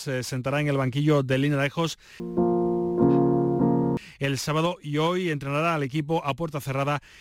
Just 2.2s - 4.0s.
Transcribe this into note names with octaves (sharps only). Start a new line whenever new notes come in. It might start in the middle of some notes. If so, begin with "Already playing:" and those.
Already playing: F3 A#3 F4
F3 A#3 F4
C#3 F3 A#3 F4
C#3 F3 A#3 F4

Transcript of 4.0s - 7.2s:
el sábado y hoy entrenará al equipo a puerta cerrada